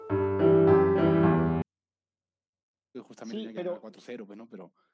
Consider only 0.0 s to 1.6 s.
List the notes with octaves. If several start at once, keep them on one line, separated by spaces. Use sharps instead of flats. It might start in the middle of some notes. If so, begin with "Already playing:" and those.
Already playing: A4
G2
E3 G3
F#2 G4
E3 G3
E2